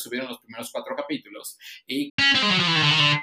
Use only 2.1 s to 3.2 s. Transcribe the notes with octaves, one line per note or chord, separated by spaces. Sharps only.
C#4
C4
G#3
F#3
F3
E3
D#3
D3
D#3
D3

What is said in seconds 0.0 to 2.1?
subieron los primeros cuatro capítulos y